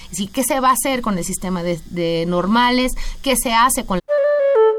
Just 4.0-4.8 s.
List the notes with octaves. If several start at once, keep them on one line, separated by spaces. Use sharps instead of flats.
D5
C#5
D5
C#5
A4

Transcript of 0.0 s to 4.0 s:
Es qué se va a hacer con el sistema de, normales, qué se hace con